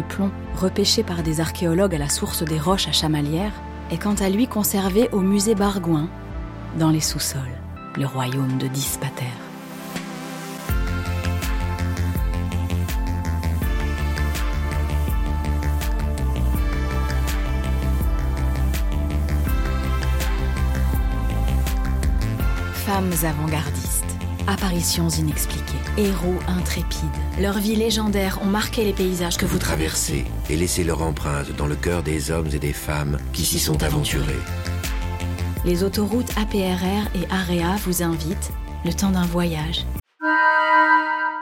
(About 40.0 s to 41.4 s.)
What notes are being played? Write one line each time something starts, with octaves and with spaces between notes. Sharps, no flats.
D#4 B5 F6 G6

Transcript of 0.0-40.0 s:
plomb, repêché par des archéologues à la source des roches à Chamalières, est quant à lui conservé au musée Bargouin, dans les sous-sols, le royaume de Dispater. Femmes avant-gardistes, apparitions inexpliquées, héros intrépides. Leurs vies légendaires ont marqué les paysages que vous traversez et laissé leur empreinte dans le cœur des hommes et des femmes qui s'y sont aventurés. Les autoroutes APRR et AREA vous invitent, le temps d'un voyage,